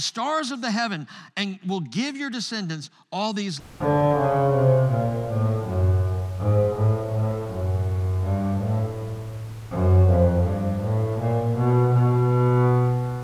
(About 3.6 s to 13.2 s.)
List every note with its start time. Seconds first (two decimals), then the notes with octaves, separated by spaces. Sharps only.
3.80 D3
4.17 C#3
4.54 C3
4.90 A#2
5.28 A2
5.65 F#2
6.39 G#2
6.76 A2
7.13 A2
7.49 F#2
8.24 G2
8.60 A2
9.71 F#2
10.09 F2
10.45 G2
10.82 A2
11.19 A#2
11.56 B2
11.93 B2